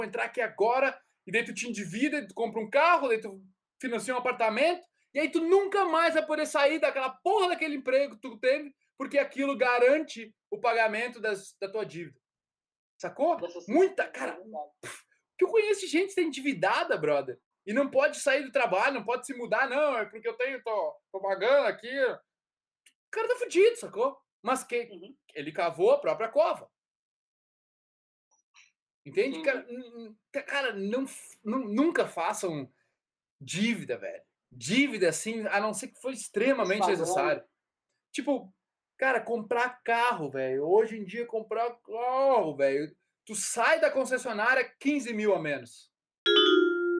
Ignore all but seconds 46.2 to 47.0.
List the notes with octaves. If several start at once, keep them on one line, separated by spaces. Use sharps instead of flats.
F4 G#4
D#4 F#4
F4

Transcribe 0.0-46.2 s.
entrar aqui agora, e daí tu te endivida, tu compra um carro, daí tu financia um apartamento, e aí tu nunca mais vai poder sair daquela porra daquele emprego que tu teve, porque aquilo garante o pagamento das, da tua dívida. Sacou? Dessa Muita, cara, que eu conheço gente que tá endividada, brother. E não pode sair do trabalho, não pode se mudar, não, é porque eu tenho, tô, tô pagando aqui. O cara tá fudido, sacou? Mas que Uhum. ele cavou a própria cova. Entende? Cara, n- cara não, nu- nunca façam dívida, velho. Dívida, assim, a não ser que for extremamente necessário. Tipo, cara, comprar carro, velho. Hoje em dia, comprar carro, velho. Tu sai da concessionária 15 mil a menos.